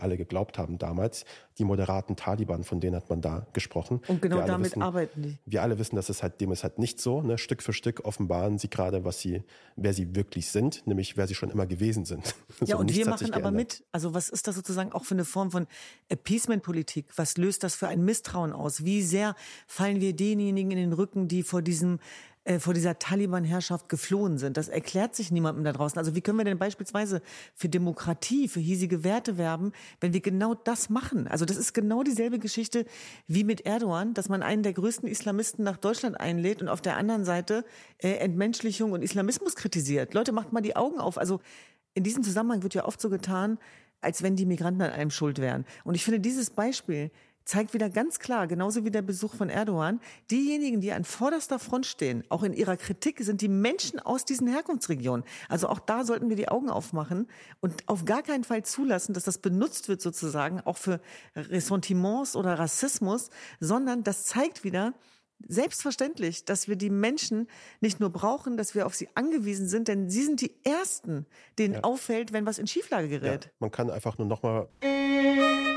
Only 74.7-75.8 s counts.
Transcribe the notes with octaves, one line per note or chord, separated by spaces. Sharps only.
C#4
D#5